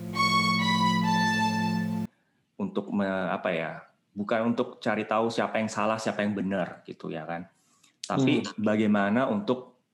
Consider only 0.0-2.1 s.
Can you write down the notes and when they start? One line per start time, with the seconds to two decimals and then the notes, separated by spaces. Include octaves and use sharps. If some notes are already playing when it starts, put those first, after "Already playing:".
Already playing: A2 F3
0.16 C#6
0.60 B5
1.04 A5